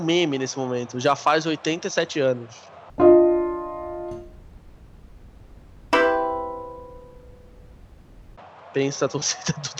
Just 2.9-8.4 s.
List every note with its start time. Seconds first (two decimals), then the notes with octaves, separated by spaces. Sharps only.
2.98 D4 F4 D#5
5.93 C4 E4 G4 B4